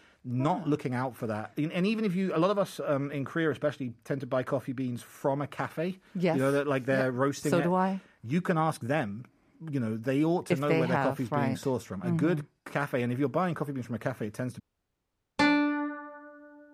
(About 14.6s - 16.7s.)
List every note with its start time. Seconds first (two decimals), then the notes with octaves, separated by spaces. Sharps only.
15.39 D4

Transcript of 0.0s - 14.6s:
not looking out for that. And even if you, a lot of us um, in Korea especially tend to buy coffee beans from a cafe. Yes. You know, that like they're Yeah. roasting So it. do I. You can ask them. You know, they ought to If know where their have, coffee's being right. Mm-hmm. sourced from. A good cafe, and if you're buying coffee beans from a cafe, it tends to